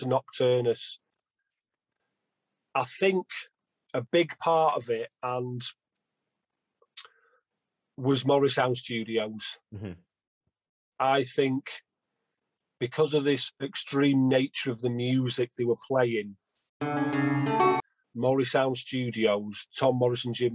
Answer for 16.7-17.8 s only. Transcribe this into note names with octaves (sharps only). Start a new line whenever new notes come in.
D3
C#4
C#3
A3
F#4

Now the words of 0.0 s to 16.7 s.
Nocturnus. I think a big part of it and was Morrisound Studios. Mm-hmm. I think because of this extreme nature of the music they were playing,